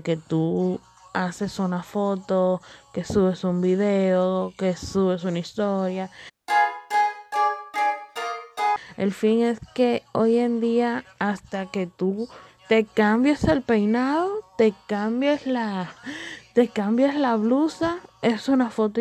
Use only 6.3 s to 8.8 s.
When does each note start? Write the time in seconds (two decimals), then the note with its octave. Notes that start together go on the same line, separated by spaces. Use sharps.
6.48 F4 G#4 B4 F5
6.90 G#4 B4 D#5 G#5
7.32 G#4 D5 G#5
7.74 D#4 G#4 D5
8.16 A#3 F4 A#4 D#5
8.57 G#4 B4 D#5 F#5